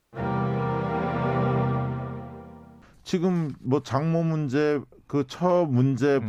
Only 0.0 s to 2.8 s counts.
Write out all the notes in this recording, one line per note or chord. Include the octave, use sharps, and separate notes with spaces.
E2 C3 G3 A#3